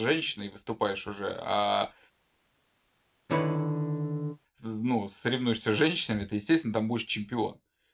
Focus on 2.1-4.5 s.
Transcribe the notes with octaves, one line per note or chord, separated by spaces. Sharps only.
D3 D#3 E4 B4 C#5 B5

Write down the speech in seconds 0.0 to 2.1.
женщиной, и выступаешь уже, а,